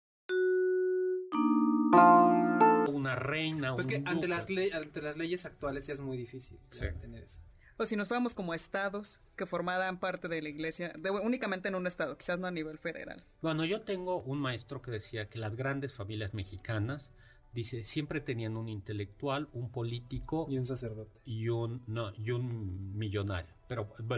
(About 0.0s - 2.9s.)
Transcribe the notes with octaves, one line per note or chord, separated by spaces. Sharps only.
F#4
A#3 D4 D#4
F3 F4
A4